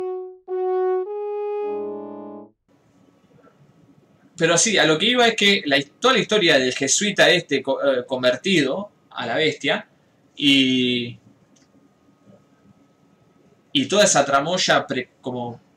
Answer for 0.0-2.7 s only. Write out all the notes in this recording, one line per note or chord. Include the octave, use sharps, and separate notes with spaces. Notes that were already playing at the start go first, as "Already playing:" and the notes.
Already playing: F#4
F#4
G#4
A2 G#3 D4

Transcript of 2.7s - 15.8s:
pero sí, a lo que iba es que la, toda la historia del jesuita este eh, convertido a la bestia y, y toda esa tramoya pre- como,